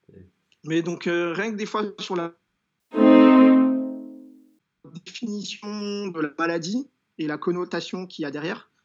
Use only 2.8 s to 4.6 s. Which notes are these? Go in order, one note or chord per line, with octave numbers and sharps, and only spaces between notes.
A3 C4 D#4